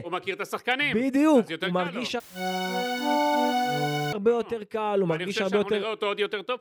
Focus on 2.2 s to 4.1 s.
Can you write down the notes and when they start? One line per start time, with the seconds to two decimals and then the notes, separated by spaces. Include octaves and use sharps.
2.33 F#3 F#5
2.67 B3
3.00 D4 F#5
3.33 B3
3.67 D3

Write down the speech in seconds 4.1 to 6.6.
הרבה יותר קל, הוא מרגיש חושב הרבה שאנחנו נראה יותר... אותו עוד יותר טוב.